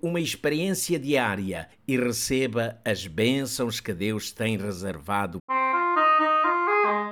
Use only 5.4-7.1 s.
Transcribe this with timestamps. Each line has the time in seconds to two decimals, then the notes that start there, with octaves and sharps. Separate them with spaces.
5.49 C4
5.73 F4
5.96 D#4
6.20 D#4
6.44 F4
6.67 G#4
6.85 G#3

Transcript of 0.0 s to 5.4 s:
uma experiência diária e receba as bênçãos que Deus tem reservado